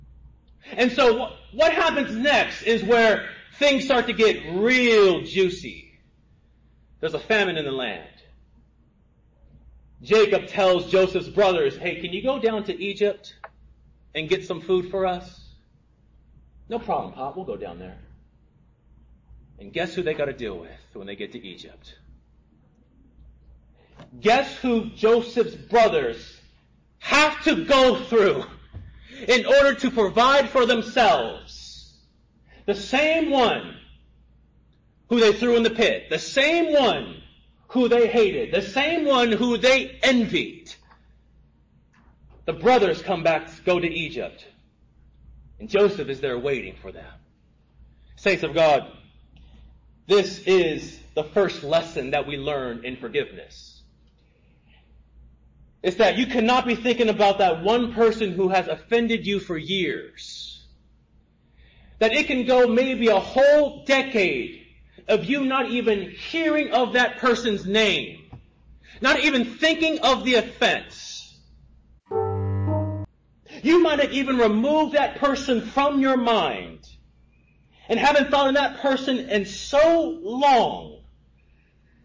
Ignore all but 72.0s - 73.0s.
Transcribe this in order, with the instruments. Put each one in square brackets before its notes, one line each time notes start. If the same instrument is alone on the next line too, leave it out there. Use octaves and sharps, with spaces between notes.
[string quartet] G2 [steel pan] G4 A4
[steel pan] D#4